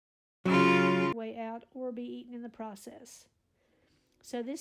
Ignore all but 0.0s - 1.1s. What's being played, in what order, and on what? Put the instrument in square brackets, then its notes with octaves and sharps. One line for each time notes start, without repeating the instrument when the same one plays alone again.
[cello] C#3 F4 [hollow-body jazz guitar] F#3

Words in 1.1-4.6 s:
way out or be eaten in the process. So this